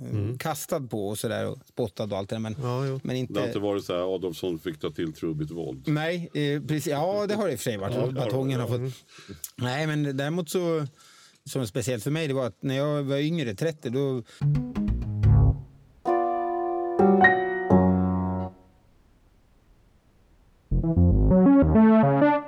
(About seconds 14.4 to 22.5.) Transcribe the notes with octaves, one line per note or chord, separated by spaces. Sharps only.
D3
B3
G#3 D#4
A#1
G#2
G#1 C#2
B3 F4 D5
F#3 G3
F#5 A#6
F#2 C#4
F1
E3
F2
G#1
F#3
C#4
D#2
A3
C#3
D4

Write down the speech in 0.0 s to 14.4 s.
Mm. Kastad på och sådär och spottad och allt det där. Men, ja, men inte... Det har inte varit så här Adolfsson fick ta till trubbigt våld? Nej, eh, precis. Ja, det har det i och för sig varit. Ja, Batongen har fått... Nej, men däremot så som är speciellt för mig det var att när jag var yngre, 30, då